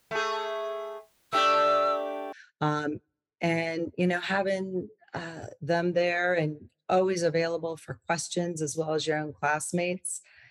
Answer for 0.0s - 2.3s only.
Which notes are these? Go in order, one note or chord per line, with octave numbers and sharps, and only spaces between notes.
A3 G#4
A3 D4 G4 E6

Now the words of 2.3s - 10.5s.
Um, and you know having uh, them there and always available for questions as well as your own classmates